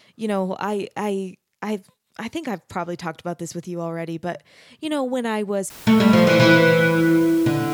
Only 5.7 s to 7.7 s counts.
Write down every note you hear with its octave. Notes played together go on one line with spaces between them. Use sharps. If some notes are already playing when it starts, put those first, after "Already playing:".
A3
G3
F3
E3
E3
D3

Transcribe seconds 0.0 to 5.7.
you know, I I I I think I've probably talked about this with you already, but you know, when I was